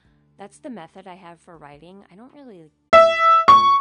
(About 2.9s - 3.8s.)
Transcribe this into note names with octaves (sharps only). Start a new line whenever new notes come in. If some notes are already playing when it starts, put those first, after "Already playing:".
E5
C#6